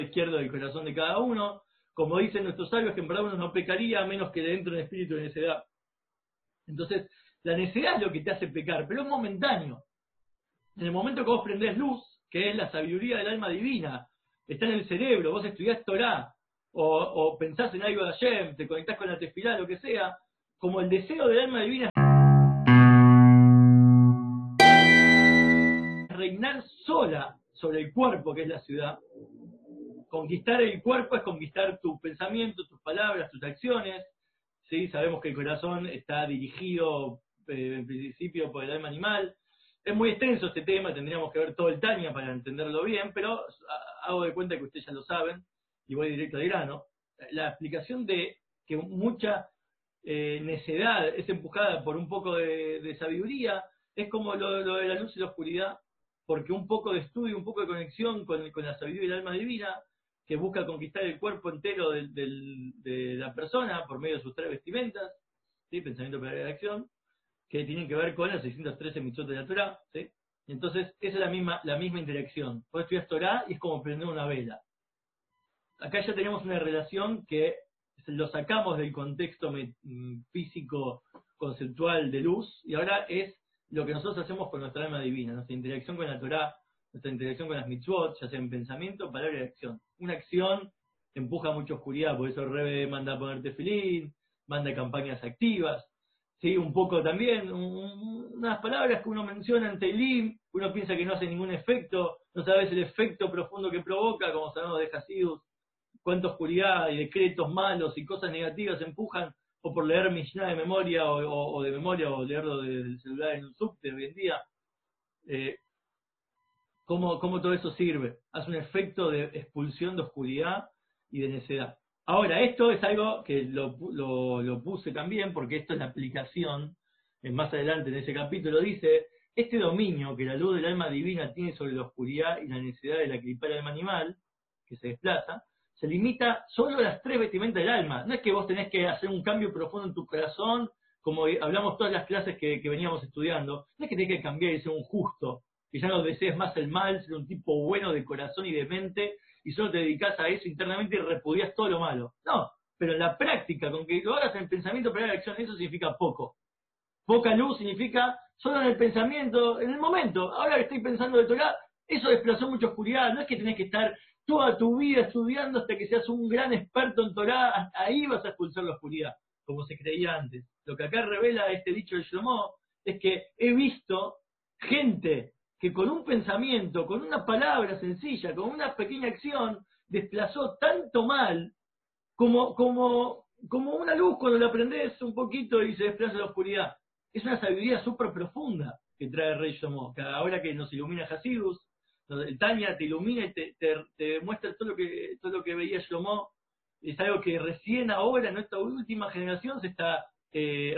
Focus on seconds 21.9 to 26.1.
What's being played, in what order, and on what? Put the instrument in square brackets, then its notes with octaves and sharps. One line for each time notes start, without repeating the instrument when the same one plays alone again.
[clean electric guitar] C#2
B2
[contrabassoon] E2 [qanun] G5 [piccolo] B6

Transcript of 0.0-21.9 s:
izquierdo del corazón de cada uno, como dicen nuestros sabios, que en verdad uno no pecaría a menos que dentro del espíritu de necedad. Entonces, la necedad es lo que te hace pecar, pero es momentáneo. En el momento que vos prendés luz, que es la sabiduría del alma divina, está en el cerebro, vos estudiás Torah, o, pensás en algo de Hashem, te conectás con la tefilá, lo que sea, como el deseo del alma divina